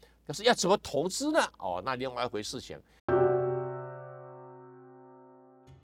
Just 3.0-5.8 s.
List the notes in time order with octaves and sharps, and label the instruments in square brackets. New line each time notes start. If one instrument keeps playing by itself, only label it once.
[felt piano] C3 F#4 G4 D5 E6 G6